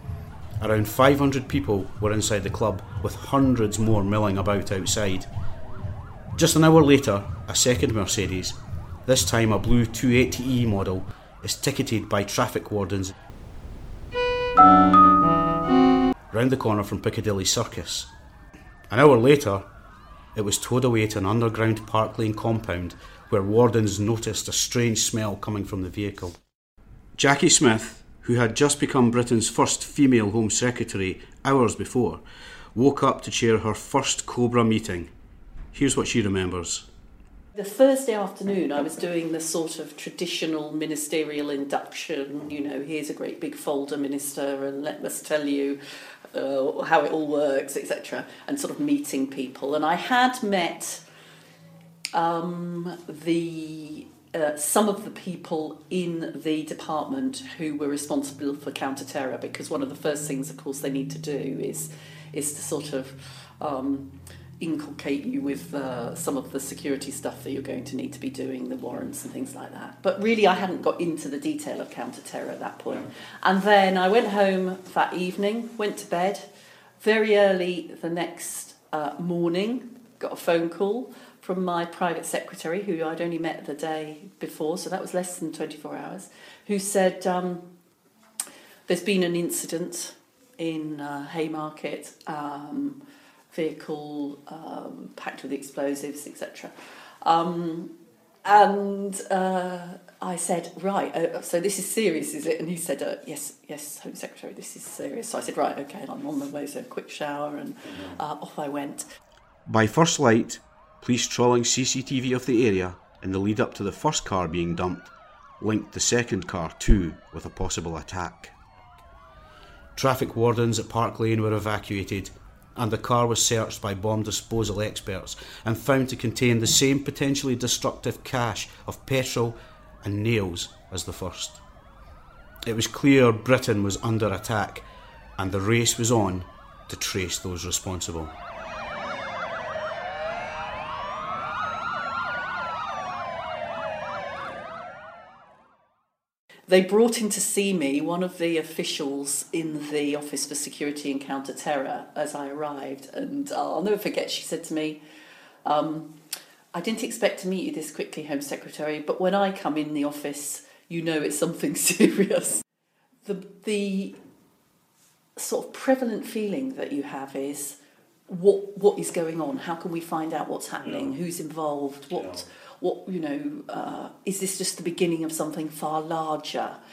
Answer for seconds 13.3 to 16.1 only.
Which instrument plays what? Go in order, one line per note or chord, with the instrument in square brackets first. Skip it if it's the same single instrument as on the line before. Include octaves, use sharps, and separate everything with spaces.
[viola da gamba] B4
[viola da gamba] F#2 D4 [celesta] F#5 E6
[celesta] D#6
[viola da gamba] E3
C4 F#4